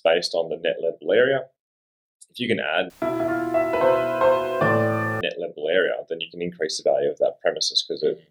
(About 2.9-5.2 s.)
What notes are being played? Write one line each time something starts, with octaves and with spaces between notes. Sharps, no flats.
B2 E4
E4
F4
E5
B4
B2 C5
C5
A2 E3 D5